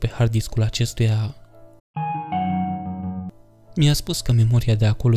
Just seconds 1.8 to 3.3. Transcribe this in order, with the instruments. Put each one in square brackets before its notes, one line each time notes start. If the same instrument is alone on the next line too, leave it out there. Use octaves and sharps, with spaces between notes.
[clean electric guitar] D#3 G#5
D#3
F#2 F#5
D#3
F#2
F#2
F#2